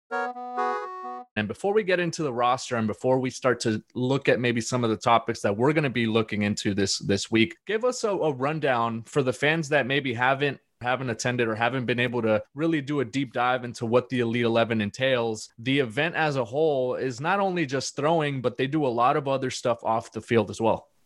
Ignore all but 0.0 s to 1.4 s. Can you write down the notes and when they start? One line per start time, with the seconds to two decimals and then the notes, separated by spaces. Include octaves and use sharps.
0.11 B3 A#4 C#5
0.35 B3
0.57 F#4 G#4 B4
0.81 F#4
1.04 B3